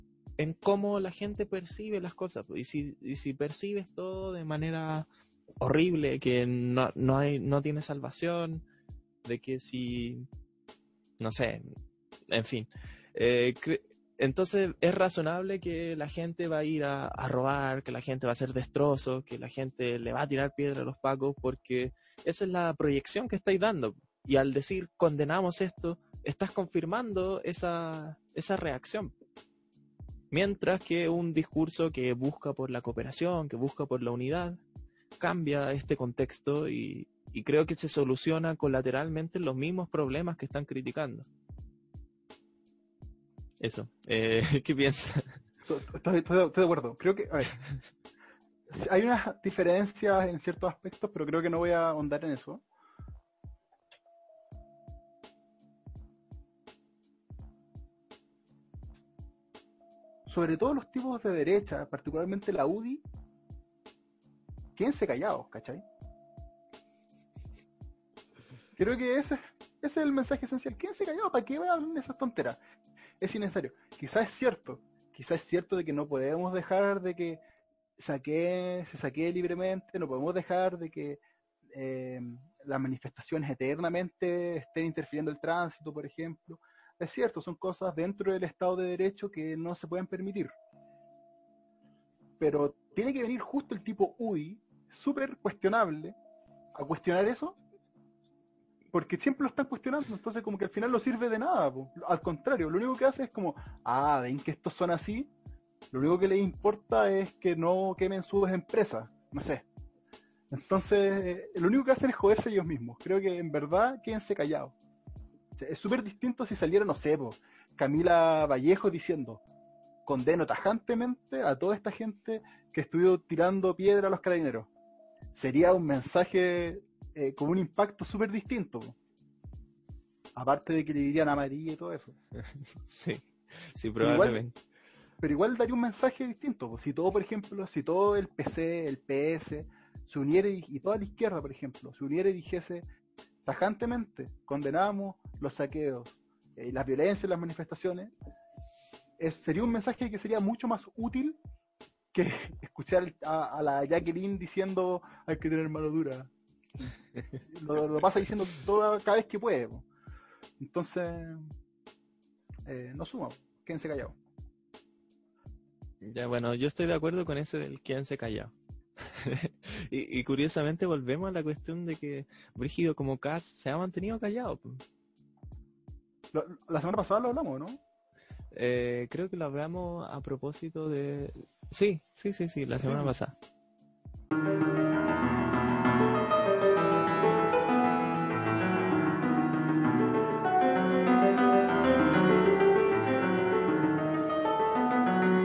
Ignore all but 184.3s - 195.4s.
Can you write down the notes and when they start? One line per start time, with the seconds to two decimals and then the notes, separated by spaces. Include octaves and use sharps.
184.31 D#3
184.46 G3
184.61 D#3
184.77 D#4
184.92 E2
185.08 E2
185.22 B2
185.39 E2
185.53 B2
185.68 E2
185.85 B2
186.00 A3
186.15 D#5
186.31 D#5
186.46 G3
186.61 G3
186.77 E3
186.92 E3
187.07 E3
187.23 A3
187.38 E3
187.53 B4
187.69 B3
187.84 E3
187.99 E3
188.14 E3
188.30 A2
188.46 A2
188.61 F#3
188.76 F#2
188.91 D#3
189.06 D#3
189.22 B3
189.37 D#3
189.53 D#3
189.68 D#3
189.84 B2
189.99 A3
190.14 A3
190.30 A3
190.44 F#4
190.61 C4
190.76 F#3
190.91 C4
191.07 B3
191.22 G3
191.38 B3
191.52 G3
191.68 E2
191.84 C4
191.99 D#3
192.14 F#3
192.30 A3
192.45 G4
192.60 G4
192.76 A3
192.92 A2
193.07 C4
193.22 F#3
193.37 F#3
193.52 A3
193.68 D#3
193.83 D#3
193.98 D#4
194.14 D#4
194.29 D#5
194.45 A4
194.59 A3
194.75 B3
194.91 B3
195.06 F#3
195.22 F#3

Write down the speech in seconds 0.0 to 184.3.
en cómo la gente percibe las cosas. Y si, y si percibes todo de manera horrible, que no, no, hay, no tiene salvación, de que si, no sé, en fin, eh, entonces es razonable que la gente va a ir a, robar, que la gente va a hacer destrozos, que la gente le va a tirar piedra a los pacos, porque esa es la proyección que estáis dando. Y al decir condenamos esto, estás confirmando esa, esa reacción. Mientras que un discurso que busca por la cooperación, que busca por la unidad, cambia este contexto y, y creo que se soluciona colateralmente los mismos problemas que están criticando. Eso. Eh, ¿Qué piensas? Estoy, de acuerdo. Creo que, a hay unas diferencias en ciertos aspectos, pero creo que no voy a ahondar en eso. sobre todo los tipos de derecha, particularmente la UDI, quédense callados, ¿cachai? Creo que ese, ese es el mensaje esencial. Quédense callados, ¿para qué hablar esas tonteras? Es innecesario. Quizás es cierto, quizás es cierto de que no podemos dejar de que saque, se saquee libremente, no podemos dejar de que eh, las manifestaciones eternamente estén interfiriendo el tránsito, por ejemplo. Es cierto, son cosas dentro del Estado de Derecho que no se pueden permitir. Pero tiene que venir justo el tipo UDI, súper cuestionable, a cuestionar eso, porque siempre lo están cuestionando, entonces como que al final no sirve de nada. Al contrario, lo único que hace es como, ah, ven que estos son así, lo único que les importa es que no quemen sus empresas, no sé. Entonces, lo único que hacen es joderse ellos mismos. Creo que en verdad quédense callados. es súper distinto si saliera, no sé, Camila Vallejo diciendo, condeno tajantemente a toda esta gente que estuvo tirando piedra a los carabineros. Sería un mensaje eh, con un impacto súper distinto. Aparte de que le dirían a María y todo eso. sí, sí, probablemente pero igual daría un mensaje distinto. Si todo, por ejemplo, si todo el PC, el PS, se uniera y, toda la izquierda, por ejemplo, se uniera y dijese tajantemente, condenamos los saqueos y eh, las violencias, las manifestaciones, sería un mensaje que sería mucho más útil que escuchar a, la Jacqueline diciendo hay que tener mano dura. Lo, pasa diciendo toda, cada vez que puede. Entonces, eh, no suma, quédense callados. Ya, bueno, yo estoy de acuerdo con ese del quédense callado. y, y, curiosamente volvemos a la cuestión de que Brígido como Cass se ha mantenido callado. La semana pasada lo hablamos, ¿no? Eh, creo que lo hablamos a propósito de... Sí, sí, sí, sí, la semana pasada.